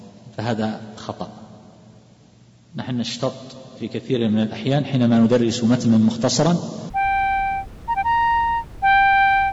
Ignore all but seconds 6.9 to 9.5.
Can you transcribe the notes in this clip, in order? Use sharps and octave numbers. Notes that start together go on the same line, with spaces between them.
G5
A#5
G5
A#5
G5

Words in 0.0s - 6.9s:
فهذا خطأ. نحن نشتط في كثير من الأحيان حينما ندرس متنا مختصرا